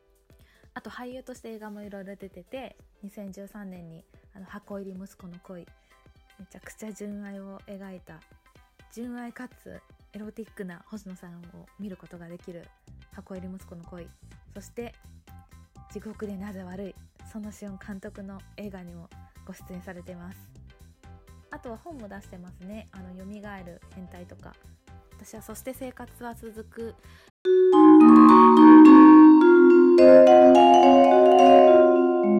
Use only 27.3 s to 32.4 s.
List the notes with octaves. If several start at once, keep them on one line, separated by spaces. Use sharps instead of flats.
F#4
D#4 G#5 C6
A#3 D#6
C#6
C6 D#6
F#4 A#5 C#6
D#4 A#5 C#6
C4 A#5 C#6
C4
F4
C4
C4 C5 D#5
F4 D#5 F#5
C4 F5 G#5
F#5
C4 C#5 F5
D#5 F#5
F#4
F5
F#5
C4 C#5 F5
D#5 F#5
F4
C4
G#3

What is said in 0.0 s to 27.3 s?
あと俳優として映画もいろいろ出てて2013年にあの箱入り息子の恋 めちゃくちゃ純愛を描いた純愛かつエロティックな星野さんを見ることができる箱入り息子の恋。そして地獄でなぜ悪い。そのしおん監督の映画にもご出演されてます。あとは本も出してますね。あの蘇る変態とか。私はそして生活は続く。